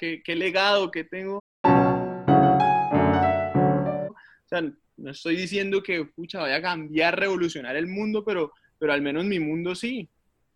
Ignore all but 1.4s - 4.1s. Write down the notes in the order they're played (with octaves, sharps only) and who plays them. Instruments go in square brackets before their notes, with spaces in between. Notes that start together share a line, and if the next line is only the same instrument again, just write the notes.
[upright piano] C#2 B2 F#3 C#4 A5
D2 C#3 F#3 C#4 E4 F#5
F#5
G#5
F#2 D3 A3 D4
F#5
E5
D2 D3 F#3 C#4
D5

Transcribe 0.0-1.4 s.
¿Qué, qué legado que tengo?